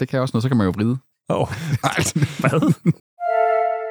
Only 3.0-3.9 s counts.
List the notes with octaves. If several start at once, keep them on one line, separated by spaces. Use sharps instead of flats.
A4 E5 F5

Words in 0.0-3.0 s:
Det kan også noget, så kan man jo vride. Åh, oh, hvad?